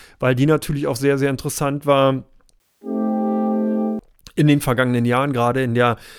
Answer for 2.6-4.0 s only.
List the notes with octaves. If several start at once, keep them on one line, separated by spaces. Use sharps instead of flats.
A3 C4 D#4 G4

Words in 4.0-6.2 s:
in den vergangenen Jahren, gerade in der